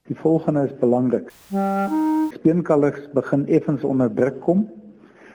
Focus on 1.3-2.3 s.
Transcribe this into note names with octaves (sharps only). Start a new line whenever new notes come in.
G3
D#4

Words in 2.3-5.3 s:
Speenkalvers begin effens onder druk kom.